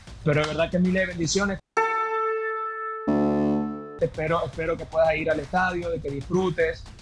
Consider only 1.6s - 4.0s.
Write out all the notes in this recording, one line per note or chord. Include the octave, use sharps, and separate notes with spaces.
A4
D2